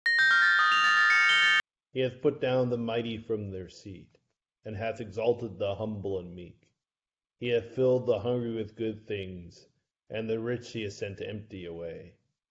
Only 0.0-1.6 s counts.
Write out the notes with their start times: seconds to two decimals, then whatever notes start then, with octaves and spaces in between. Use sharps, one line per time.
0.06 A#6
0.19 G6
0.31 F6
0.42 A6
0.59 D#6
0.72 F7
0.84 A6
0.97 A6
1.10 C#7
1.29 G7
1.42 A6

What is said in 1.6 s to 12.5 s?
He hath put down the mighty from their seat, and hath exalted the humble and meek. He hath filled the hungry with good things, and the rich he hath sent empty away.